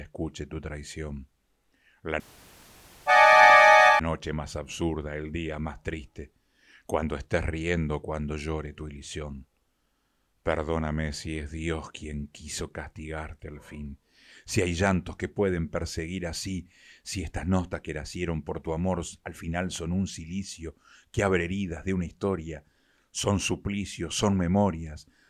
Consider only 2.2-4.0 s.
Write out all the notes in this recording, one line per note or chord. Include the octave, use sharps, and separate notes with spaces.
D5 D#5 F#5 G#5 A5 D6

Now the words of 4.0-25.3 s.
noche más absurda, el día más triste, cuando estés riendo, cuando llore tu ilusión. Perdóname si es Dios quien quiso castigarte al fin, si hay llantos que pueden perseguir así, si estas notas que nacieron por tu amor al final son un silicio que abre heridas de una historia son suplicios, son memorias.